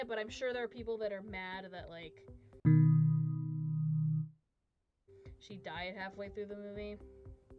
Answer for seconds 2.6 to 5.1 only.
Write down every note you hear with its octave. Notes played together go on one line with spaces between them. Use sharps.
B2 D#3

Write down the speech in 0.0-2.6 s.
it, but I'm sure there are people that are mad that like